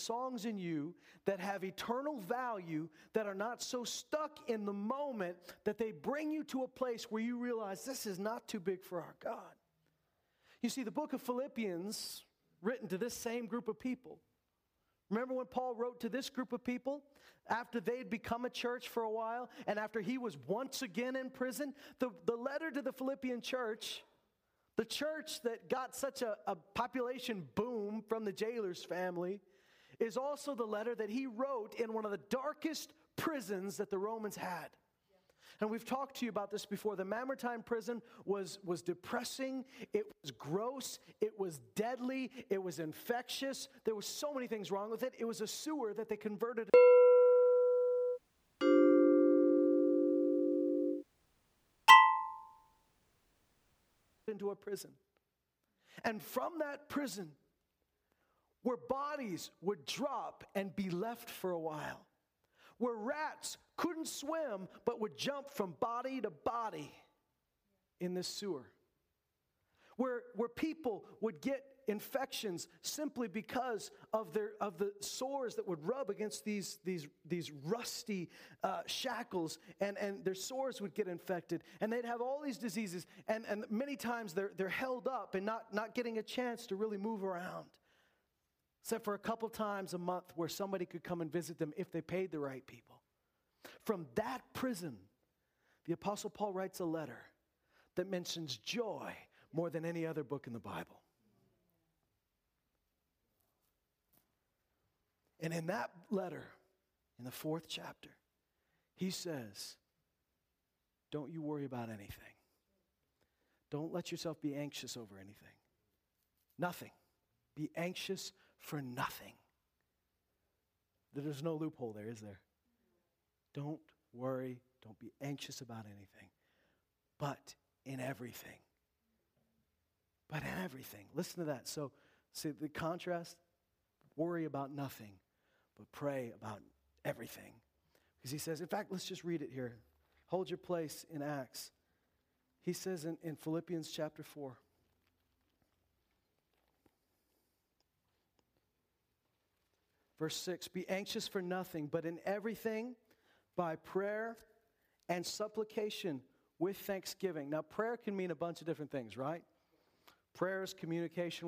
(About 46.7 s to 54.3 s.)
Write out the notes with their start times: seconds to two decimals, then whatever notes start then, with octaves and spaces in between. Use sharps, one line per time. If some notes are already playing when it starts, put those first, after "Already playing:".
46.74 B4
48.61 D4 F4 G4 C5
51.88 A5 A#5 C6 B6 E7